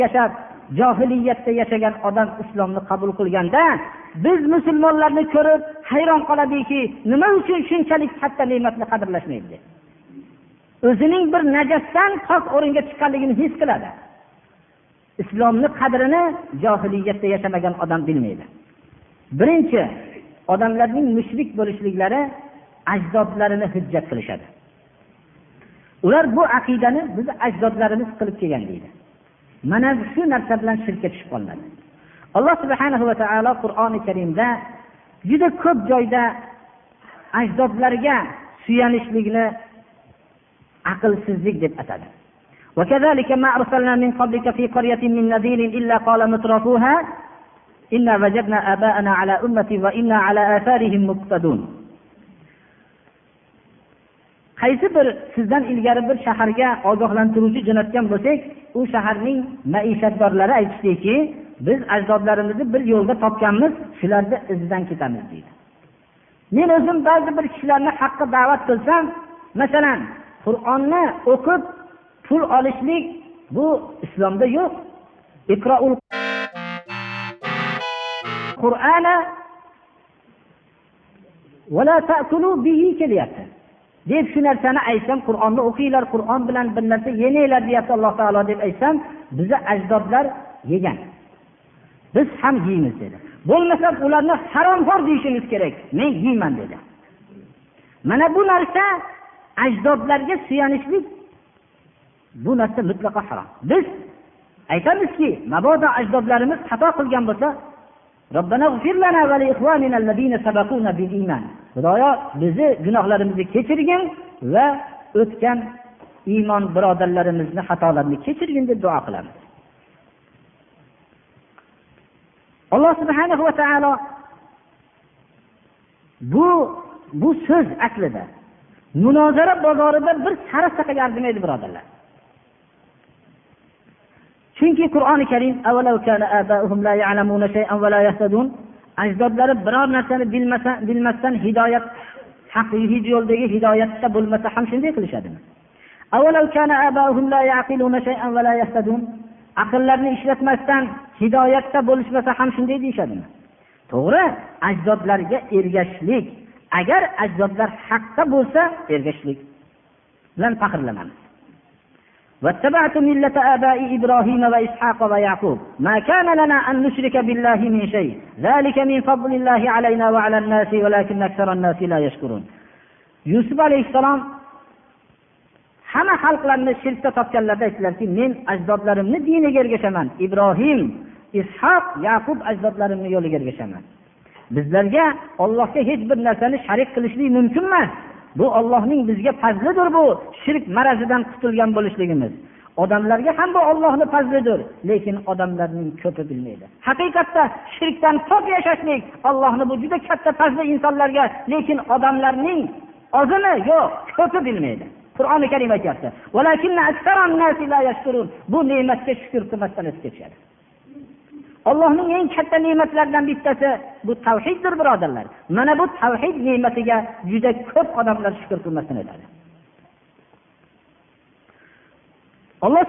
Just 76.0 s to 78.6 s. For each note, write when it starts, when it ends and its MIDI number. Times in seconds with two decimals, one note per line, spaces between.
76.12 76.44 56
76.12 76.44 60
76.12 76.44 70
76.12 76.44 72
76.12 76.44 74
76.12 76.44 76
76.54 76.76 53
76.54 76.76 58
76.88 77.29 46
76.88 77.29 55
76.88 77.29 81
77.43 77.77 49
77.43 77.77 52
77.43 77.77 53
77.43 77.77 57
77.43 77.77 59
77.43 77.77 67
77.80 78.20 71
77.80 78.20 76
77.80 78.20 80
77.80 78.20 83
78.23 78.50 46
78.23 78.50 52
78.23 78.50 58
78.23 78.50 68
78.23 78.50 69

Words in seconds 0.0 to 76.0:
yashab johiliyatda yashagan odam islomni qabul qilganda biz musulmonlarni ko'rib hayron qoladiki nima uchun shunchalik katta ne'matni qadrlashmaydi? Deb o'zining bir najasdan pok o'ringa chiqqanligini his qiladi. Islomni qadrini johiliyatda yashamagan odam bilmaydi. Birinchi odamlarning mushrik bo'lishliklari ajdodlarini hujjat qilishadi. Ular bu aqidani bizni ajdodlarimiz qilib kelgan deydi. mana shu narsa bilan shirkka tushib qolinadi. Alloh subhanahu va taolo qur'oni karimda juda ko'p joyda ajdodlarga suyanishlikni aqlsizlik deb atadi. وكذلك ما أرسلنا من قبلك في قرية من نذير إلا قال مترفوها إنا وجدنا آباءنا على أمة وإنا على آثارهم مقتدون qaysi bir sizdan ilgari bir shaharga ogohlantiruvchi jo'natgan bo'lsak u shaharning maishatdorlari aytishdiki biz ajdodlarimizni bir yo'lda topganmiz shularni izidan ketamiz deydi. Men o'zim ba'zi bir kishilarni haqqa da'vat qilsam masalan qur'onni o'qib pul olishlik bu islomda yo'q. Iqroul